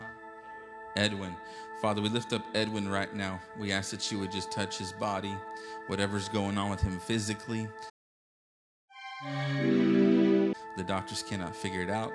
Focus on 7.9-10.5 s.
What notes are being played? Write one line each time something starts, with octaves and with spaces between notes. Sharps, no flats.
G5 C6
C#3 D5 G#6 A#6 C#7
G3 B3 E4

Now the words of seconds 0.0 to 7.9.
Edwin. Father, we lift up Edwin right now. We ask that you would just touch his body, whatever's going on with him physically.